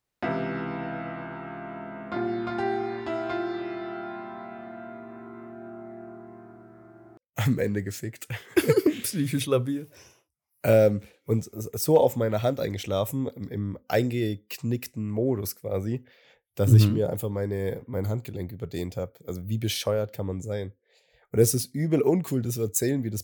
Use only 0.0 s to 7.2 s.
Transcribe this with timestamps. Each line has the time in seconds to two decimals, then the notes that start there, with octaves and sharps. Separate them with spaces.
0.23 C#2 C3 E3 E4
2.12 C2 A#2 F4
2.47 F4
2.58 G4
3.06 E4
3.29 F4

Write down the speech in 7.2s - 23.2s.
am Ende gefickt. psychisch labil. Ähm, und so auf meiner Hand eingeschlafen, im, eingeknickten Modus quasi, dass ich Mhm. mir einfach meine, mein Handgelenk überdehnt habe. Also wie bescheuert kann man sein? Und es ist übel uncool, das zu erzählen, wie das